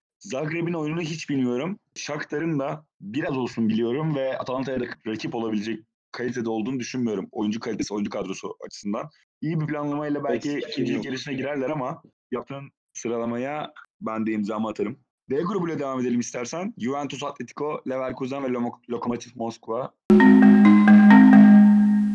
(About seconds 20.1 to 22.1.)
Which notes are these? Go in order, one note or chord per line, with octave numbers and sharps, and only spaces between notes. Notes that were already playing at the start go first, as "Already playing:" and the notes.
Already playing: G#3 F#4
C4
G#3
D#4
G#3
C4
G#3